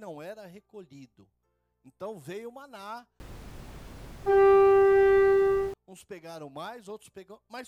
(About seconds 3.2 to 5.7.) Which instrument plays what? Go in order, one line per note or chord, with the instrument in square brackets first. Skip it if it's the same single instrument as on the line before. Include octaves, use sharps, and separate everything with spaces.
[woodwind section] G4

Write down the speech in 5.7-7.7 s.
uns pegaram mais, outros pegaram, mas